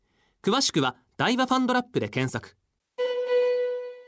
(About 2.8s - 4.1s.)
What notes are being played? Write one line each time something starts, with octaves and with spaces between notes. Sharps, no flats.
B4
B4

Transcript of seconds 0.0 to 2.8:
詳しくは大和ファンドラップで検索。